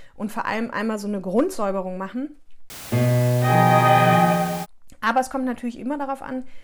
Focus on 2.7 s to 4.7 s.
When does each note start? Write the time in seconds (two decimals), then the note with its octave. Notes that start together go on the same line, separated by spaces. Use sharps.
2.92 B2
3.43 D#3 F3 G#4 D#5 G5